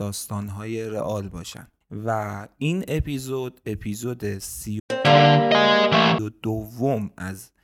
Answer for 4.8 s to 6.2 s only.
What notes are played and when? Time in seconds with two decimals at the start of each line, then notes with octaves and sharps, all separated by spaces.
4.90 C4
5.05 D3 G3 A#3
5.52 D#5 G#5
5.92 E3 A3